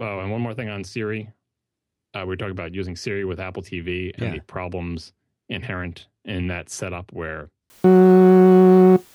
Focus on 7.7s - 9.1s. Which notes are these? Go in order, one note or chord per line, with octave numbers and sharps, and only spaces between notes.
F#3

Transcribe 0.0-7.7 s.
Oh, and one more thing on Siri. Uh, we are talking about using Siri with Apple TV and Yeah. the problems inherent in that setup where